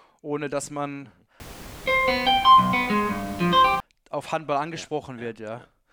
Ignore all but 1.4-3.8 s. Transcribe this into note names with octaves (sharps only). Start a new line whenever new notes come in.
C5
B3
G5
C6
B1
B3
G#3
G2
F3
C5
G4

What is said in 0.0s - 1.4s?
ohne dass man